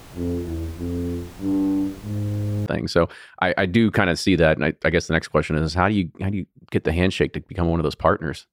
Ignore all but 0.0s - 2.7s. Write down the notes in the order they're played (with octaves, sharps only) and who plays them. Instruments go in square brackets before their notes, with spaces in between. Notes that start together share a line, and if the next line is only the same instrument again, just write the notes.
[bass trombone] F2
E2
F2
G2
G#2